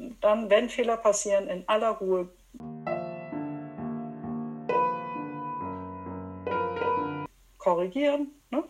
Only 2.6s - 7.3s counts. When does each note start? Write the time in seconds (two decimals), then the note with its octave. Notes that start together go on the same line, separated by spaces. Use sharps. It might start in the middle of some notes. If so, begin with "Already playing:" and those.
Already playing: D#2
2.86 F3 E5
3.32 D3
3.78 D#2
4.23 D#2
4.69 F3 B4
5.15 D3
5.60 F#2
6.06 F#2
6.47 B4
6.51 F3 A#4
6.76 A#4
6.81 B4
6.97 D3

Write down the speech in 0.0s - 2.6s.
dann, wenn Fehler passieren, in aller Ruhe